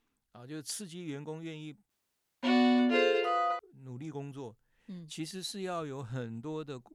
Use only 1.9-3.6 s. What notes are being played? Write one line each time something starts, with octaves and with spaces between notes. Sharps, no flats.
B3 F#4 D5
F4 G#4 A4 C5
B4 F5 D#6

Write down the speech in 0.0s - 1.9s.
啊，就刺激员工愿意